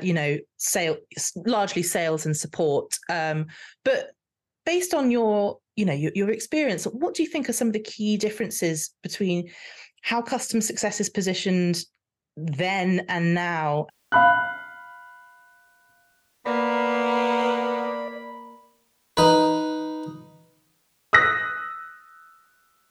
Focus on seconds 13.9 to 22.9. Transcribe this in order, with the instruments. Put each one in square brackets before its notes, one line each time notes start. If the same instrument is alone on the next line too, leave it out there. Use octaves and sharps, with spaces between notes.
[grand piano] F5 B5 F#6
[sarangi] A#3 [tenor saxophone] B3 [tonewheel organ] D5 [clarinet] B5
[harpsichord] D#4 B4
[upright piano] D#6 E6 F#6 A#6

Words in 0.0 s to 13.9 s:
you know sale largely sales and support. Um, but based on your you know your, your experience what do you think are some of the key differences between how customer success is positioned then and now